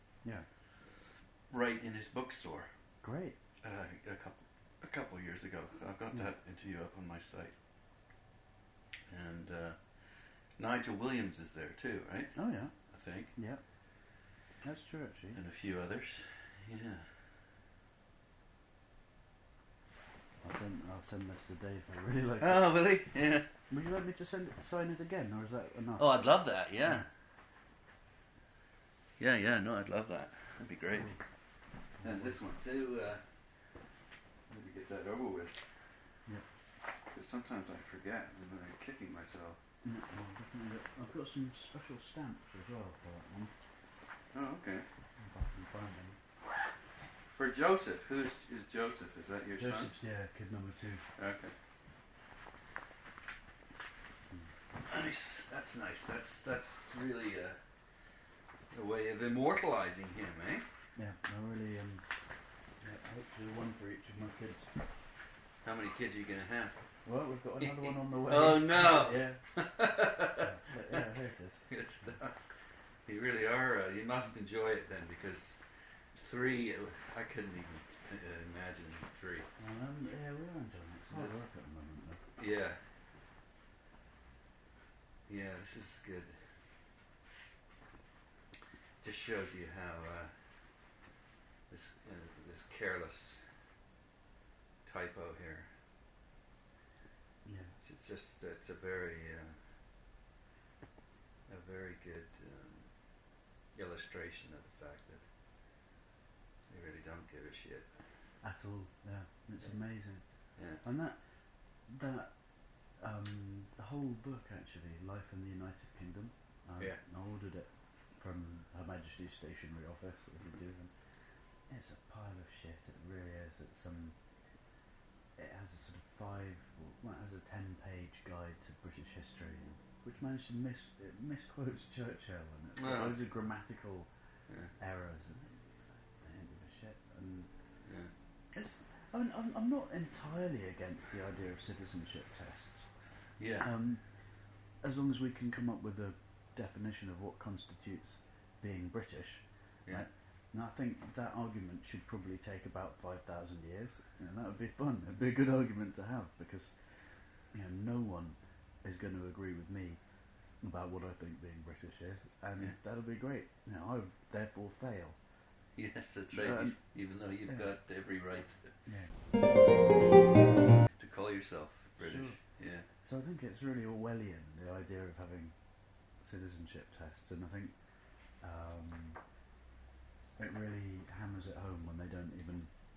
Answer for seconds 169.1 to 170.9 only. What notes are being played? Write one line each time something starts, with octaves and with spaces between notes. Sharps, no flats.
A#3
D5
C5
F2 A#4
G#4
F3
G4
A#2 D#4
D4
A#2